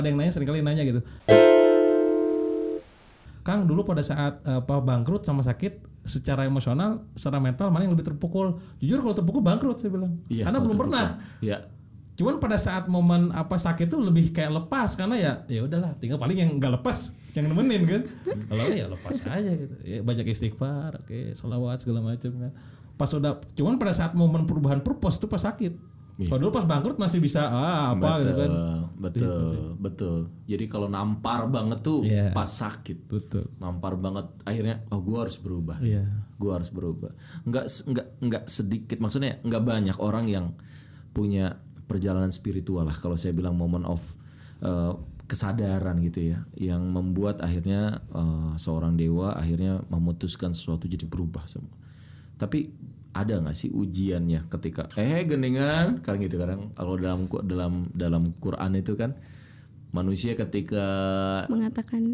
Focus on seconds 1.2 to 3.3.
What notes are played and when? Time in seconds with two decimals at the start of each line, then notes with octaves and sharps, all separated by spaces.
1.29 D#4 F4 G#4 A4 C5 E5